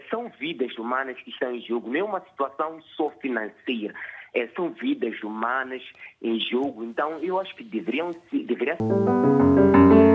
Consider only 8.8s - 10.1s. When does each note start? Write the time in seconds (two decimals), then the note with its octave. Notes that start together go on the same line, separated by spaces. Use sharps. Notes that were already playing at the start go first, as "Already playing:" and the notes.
Already playing: A2
8.90 G3
9.07 B3
9.23 C#3
9.40 F#2
9.57 G3
9.74 F#2
9.90 A3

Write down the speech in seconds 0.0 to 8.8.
são vidas humanas que estão em jogo, não é uma situação só financeira é, são vidas humanas em jogo. Então, eu acho que deveriam se, deveria